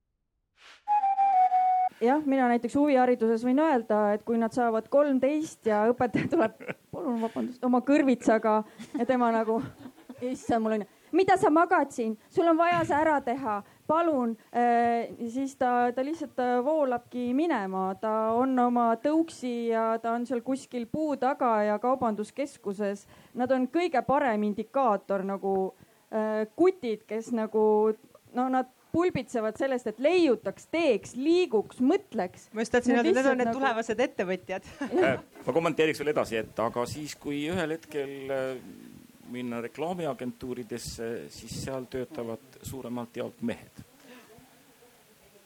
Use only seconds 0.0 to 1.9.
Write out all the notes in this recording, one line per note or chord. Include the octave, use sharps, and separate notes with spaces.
G#5
G5
G5
F#5
F#5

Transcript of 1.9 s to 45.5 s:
jah, mina näiteks huvihariduses võin öelda, et kui nad saavad kolmteist ja õpetaja tuleb, palun vabandust, oma kõrvitsaga ja tema nagu, issand, mul on, mida sa magad siin, sul on vaja see ära teha, palun äh,. siis ta, ta lihtsalt äh, voolabki minema, ta on oma tõuksi ja ta on seal kuskil puu taga ja kaubanduskeskuses. Nad on kõige parem indikaator nagu kutid, kes nagu no nad pulbitsevad sellest, et leiutaks, teeks, liiguks, mõtleks. ma just tahtsin öelda, need on need nagu... tulevased ettevõtjad äh, ma kommenteeriks veel edasi, et aga siis, kui ühel hetkel äh, minna reklaamiagentuuridesse, siis seal töötavad suuremalt jaolt mehed.